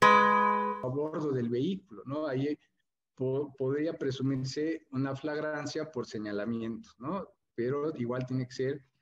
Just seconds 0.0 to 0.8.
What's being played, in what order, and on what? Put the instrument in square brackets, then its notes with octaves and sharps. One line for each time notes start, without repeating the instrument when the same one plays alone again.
[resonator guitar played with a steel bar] G#3 B4